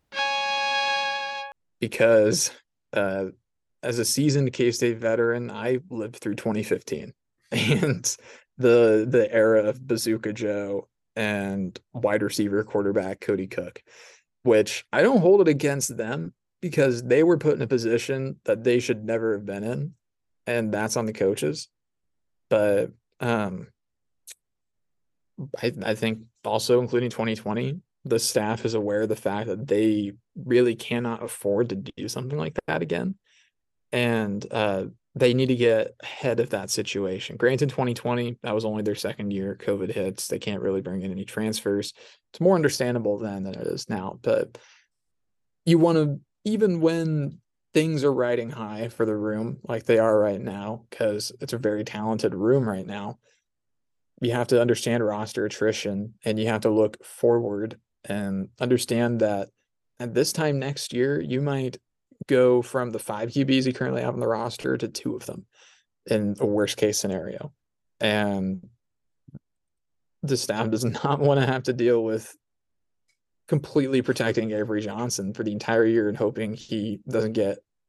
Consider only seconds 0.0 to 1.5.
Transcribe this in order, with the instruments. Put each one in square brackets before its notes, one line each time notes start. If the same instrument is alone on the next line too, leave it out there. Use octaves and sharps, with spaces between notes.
[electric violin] C#5 G#5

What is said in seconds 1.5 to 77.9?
because uh, as a seasoned K State veteran, I lived through 2015 and the the era of Bazooka Joe and wide receiver quarterback Kody Cook, which I don't hold it against them because they were put in a position that they should never have been in, and that's on the coaches. But um, I, I think also including 2020, the staff is aware of the fact that they really cannot afford to do something like that again and uh, they need to get ahead of that situation. Granted, 2020, that was only their second year. COVID hits. They can't really bring in any transfers. It's more understandable then than it is now. But you want to, even when things are riding high for the room, like they are right now, because it's a very talented room right now, you have to understand roster attrition and you have to look forward and understand that at this time next year, you might go from the five QBs you currently have on the roster to two of them in a worst case scenario. And the staff does not want to have to deal with completely protecting Avery Johnson for the entire year and hoping he doesn't get